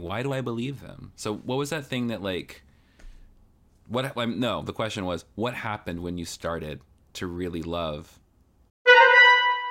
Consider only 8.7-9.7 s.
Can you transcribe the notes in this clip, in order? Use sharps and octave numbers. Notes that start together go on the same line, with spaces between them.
B4
A#5
C5
B4
B5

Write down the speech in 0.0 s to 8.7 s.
Why do I believe them? So what was that thing that like what um, no, the question was what happened when you started to really love